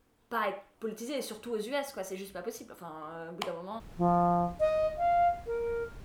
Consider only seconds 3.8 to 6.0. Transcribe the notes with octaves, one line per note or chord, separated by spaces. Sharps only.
F3
D#5
F5
A#4